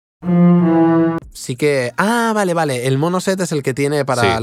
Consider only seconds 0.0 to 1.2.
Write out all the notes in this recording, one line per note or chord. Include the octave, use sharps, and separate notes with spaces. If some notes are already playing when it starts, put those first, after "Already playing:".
F3
E3